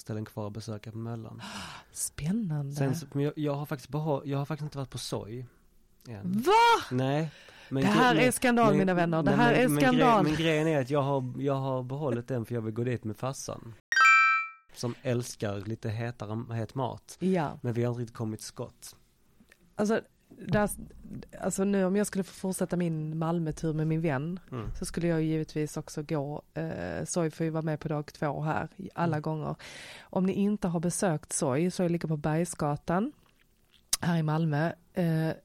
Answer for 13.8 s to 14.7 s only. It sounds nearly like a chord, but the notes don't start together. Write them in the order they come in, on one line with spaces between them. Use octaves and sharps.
A#6 G6 E6 D7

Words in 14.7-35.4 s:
Som älskar lite hetare, het mat. Ja, Men vi har inte riktigt kommit skott. alltså, där, alltså nu om jag skulle få fortsätta min Malmötur med min vän Mm. så skulle jag givetvis också gå, eh, Soy får ju vara med på dag två här alla Mm. gånger. Om ni inte har besökt Soy, Soy ligger på Bergsgatan här i Malmö. Eh,